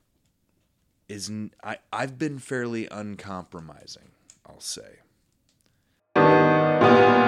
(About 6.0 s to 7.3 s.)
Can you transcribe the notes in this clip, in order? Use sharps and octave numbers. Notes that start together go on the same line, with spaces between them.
D#3 G3 B3 D4
A#2 G3 B3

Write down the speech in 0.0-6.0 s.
is I, I've been fairly uncompromising, I'll say.